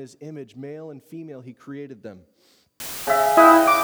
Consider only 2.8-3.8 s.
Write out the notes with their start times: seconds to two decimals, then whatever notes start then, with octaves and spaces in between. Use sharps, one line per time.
3.07 C#3 E5
3.37 E4 D#5 F#5 G5
3.67 D6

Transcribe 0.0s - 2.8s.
his image, male and female, he created them.